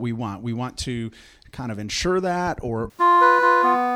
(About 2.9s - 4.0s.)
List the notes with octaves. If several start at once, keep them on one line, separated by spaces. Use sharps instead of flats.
F4
B4
F4
B3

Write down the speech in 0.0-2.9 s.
we want. We want to kind of ensure that or